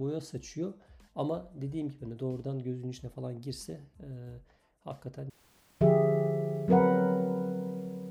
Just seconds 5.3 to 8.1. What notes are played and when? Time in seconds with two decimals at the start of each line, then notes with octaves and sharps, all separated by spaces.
5.81 D3 F3 G4 G#4 E5
6.68 F#3 C4 A#4 B4 F#5